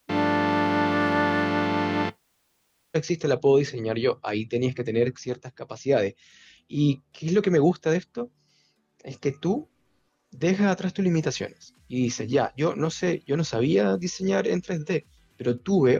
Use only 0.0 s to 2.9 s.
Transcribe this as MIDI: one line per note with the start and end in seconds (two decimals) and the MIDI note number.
0.09 2.09 43
0.09 2.09 53
0.09 2.09 57
0.09 2.02 62